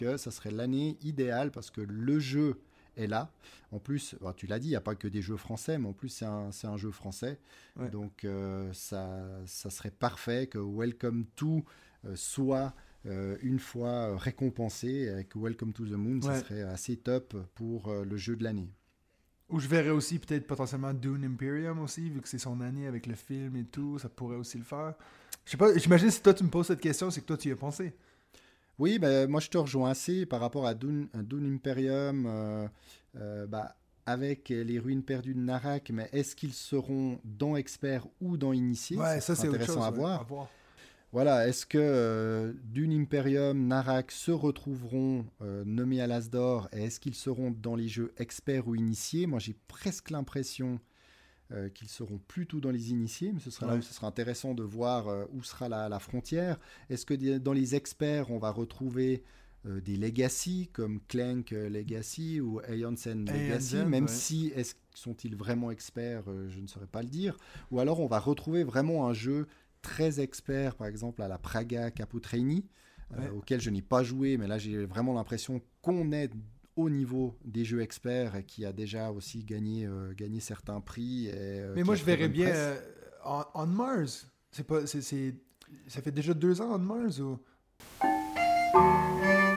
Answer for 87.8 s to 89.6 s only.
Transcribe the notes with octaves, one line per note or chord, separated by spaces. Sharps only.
D#4 G5
F5
D#2 F#3 F#4 A5 D6
G3 D5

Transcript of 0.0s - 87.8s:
que ça serait l'année idéale parce que le jeu est là. En plus, bah, tu l'as dit, il n'y a pas que des jeux français, mais en plus c'est un, un, jeu français. Donc ça, ça serait parfait que Welcome to soit une fois récompensé avec Welcome to the Moon, ça serait assez top pour le jeu de l'année. Ou je verrais aussi peut-être potentiellement Dune Imperium aussi, vu que c'est son année avec le film et tout, ça pourrait aussi le faire. Je sais pas, j'imagine si toi tu me poses cette question, c'est que toi tu y as pensé. Oui, ben, moi je te rejoins assez par rapport à Dune, Imperium, euh, euh, bah, avec les ruines perdues de Narak, mais est-ce qu'ils seront dans Expert ou dans Initié Ouais, ça, c'est intéressant à, voir. à voir. Voilà, est-ce que euh, Dune Imperium, Narak se retrouveront nommés à l'As d'or et est-ce qu'ils seront dans les jeux experts ou initiés? Moi j'ai presque l'impression euh, qu'ils seront plutôt dans les initiés, mais ce sera là où ce sera intéressant de voir où sera la, frontière. Est-ce que dans les experts on va retrouver des legacy comme Clank Legacy ou Aeonsen Legacy, même si sont-ils vraiment experts, je ne saurais pas le dire. Ou alors on va retrouver vraiment un jeu très expert, par exemple, à la Praga Caputrini, euh, auquel je n'ai pas joué, mais là j'ai vraiment l'impression qu'on est au niveau des jeux experts et qui a déjà aussi gagné, euh, gagné certains prix. Euh, mais moi je verrais bien On, Mars. C'est pas, c'est, ça fait déjà deux ans On Mars ou...